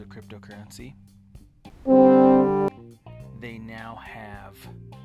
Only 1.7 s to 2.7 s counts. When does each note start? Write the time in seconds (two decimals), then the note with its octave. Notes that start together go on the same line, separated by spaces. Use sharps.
1.87 D3 G3 C4